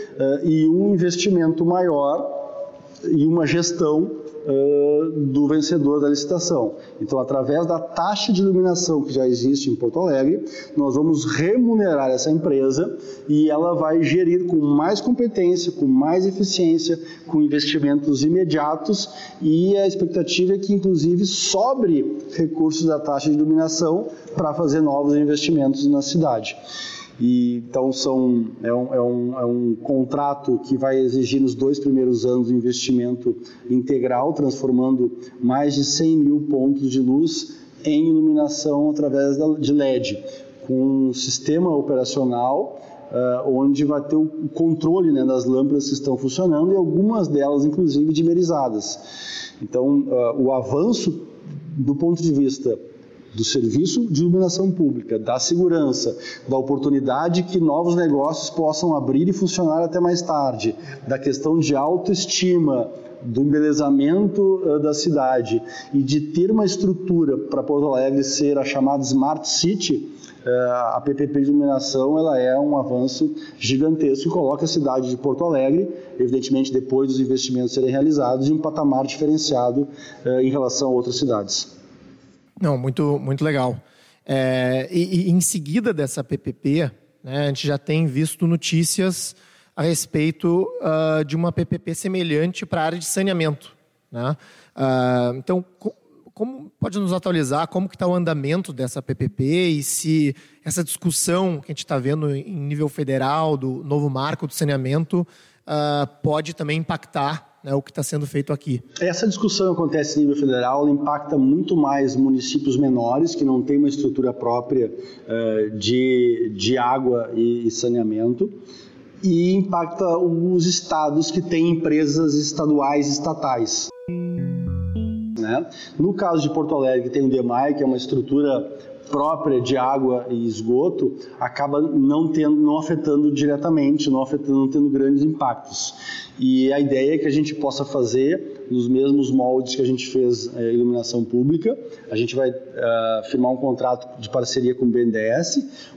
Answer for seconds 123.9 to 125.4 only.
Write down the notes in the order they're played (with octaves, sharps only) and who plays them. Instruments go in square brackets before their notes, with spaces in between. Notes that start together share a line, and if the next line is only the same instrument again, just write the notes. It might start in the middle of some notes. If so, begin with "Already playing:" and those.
Already playing: [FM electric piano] B4
F3
C3
F2
A3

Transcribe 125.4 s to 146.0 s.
Né? No caso de Porto Alegre, tem o DEMAI, que é uma estrutura própria de água e esgoto acaba não tendo, não afetando diretamente, não afetando, não tendo grandes impactos. E a ideia é que a gente possa fazer nos mesmos moldes que a gente fez é, iluminação pública. A gente vai uh, firmar um contrato de parceria com o BNDES.